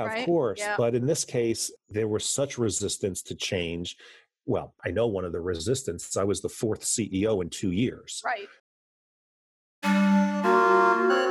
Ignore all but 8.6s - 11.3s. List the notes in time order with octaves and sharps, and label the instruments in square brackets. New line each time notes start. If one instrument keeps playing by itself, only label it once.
[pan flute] G3 [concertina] D4
[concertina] A#3 F4 [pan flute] F#4
[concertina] C4 C#5 F#6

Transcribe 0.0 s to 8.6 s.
right? of course. Yeah. But in this case, there was such resistance to change. Well, I know one of the resistance. I was the fourth CEO in two years. Right.